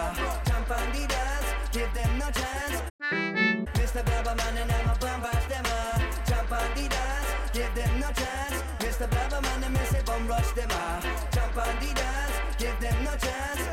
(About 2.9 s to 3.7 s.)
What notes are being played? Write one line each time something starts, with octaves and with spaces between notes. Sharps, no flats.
D4
E3 G3 E4
F#3 A3 A4